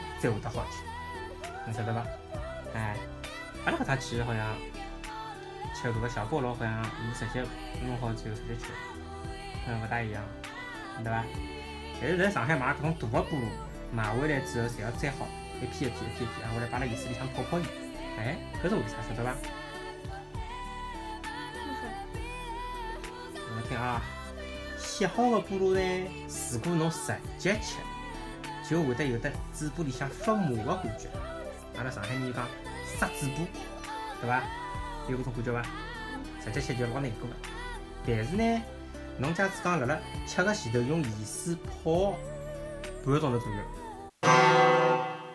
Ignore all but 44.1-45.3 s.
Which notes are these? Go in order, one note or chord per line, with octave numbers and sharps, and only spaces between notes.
B2 D#3 F3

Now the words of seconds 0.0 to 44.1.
才会得好吃？侬晓得伐？哎，阿拉搿趟去好像吃搿个小菠萝，好像伊直接弄好之后直接吃，好像勿大一样，对伐？但是在上海买搿种大个菠萝，买回来之后侪要摘好，一片一片一片一片，然后来摆辣盐水里向泡泡盐。哎，搿是为啥？晓得伐？侬听啊，洗好的菠萝呢，如果侬直接吃，就会得有的嘴巴里向发麻的感觉。阿拉上海人讲杀嘴巴，对伐？有搿种感觉伐？直接吃就老难过的。但是呢，侬假使讲辣辣吃个前头用盐水泡半个钟头左右，